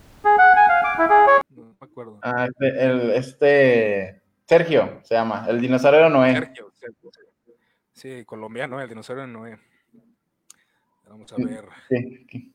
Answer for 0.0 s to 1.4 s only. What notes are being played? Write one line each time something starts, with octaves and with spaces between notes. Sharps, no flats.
G#4
F#5
G#5
F5
D6
E4
G#4
C#5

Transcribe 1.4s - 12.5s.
No me acuerdo. Ah, este, el, este Sergio se llama, el dinosaurio de Noé. Sergio, sí, colombiano, el dinosaurio de Noé. Vamos a ver.